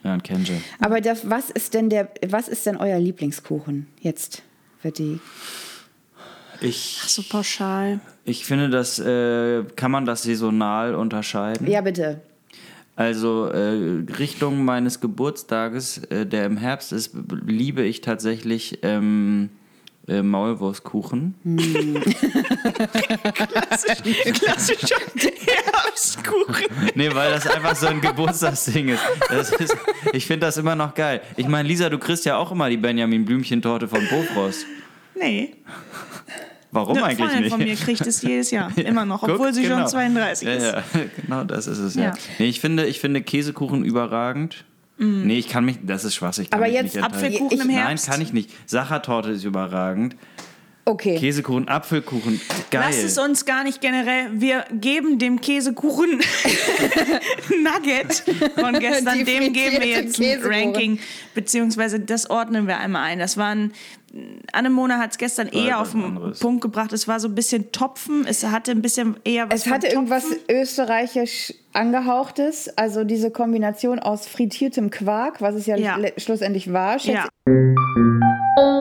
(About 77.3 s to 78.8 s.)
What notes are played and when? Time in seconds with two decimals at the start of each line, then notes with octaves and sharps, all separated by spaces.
77.47 C3
77.77 D6
77.96 A#2
78.22 G5
78.57 C#4